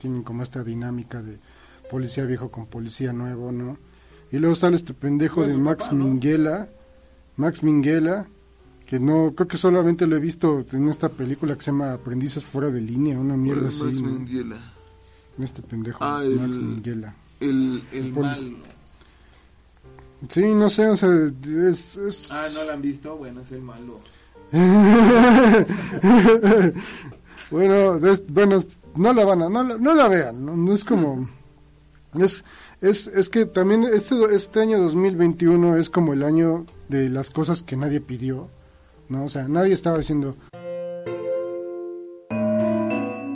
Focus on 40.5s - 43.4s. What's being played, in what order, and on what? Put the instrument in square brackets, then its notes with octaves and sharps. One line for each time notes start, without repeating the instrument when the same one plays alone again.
[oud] F3
F4 A4 C5
[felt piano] A2 [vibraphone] D#5
[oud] D4 E4 F4
[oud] B3 [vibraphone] C#4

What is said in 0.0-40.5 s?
tienen como esta dinámica de policía viejo con policía nuevo no y luego sale este pendejo de Max papá, ¿no? Minghella Max Minghella, que no, creo que solamente lo he visto en esta película que se llama Aprendices Fuera de Línea, una mierda Max así. ¿no? Minghella. Este pendejo, Ah, Max el- Minghella. El, malo. Sí, no sé, o sea, es... es- Ah, no la han visto, bueno, es el malo. bueno, es- bueno, no la van a, no la, no la vean, no, No es como... Es, es, es que también este, este año 2021 es como el año de las cosas que nadie pidió, ¿no? O sea, nadie estaba diciendo,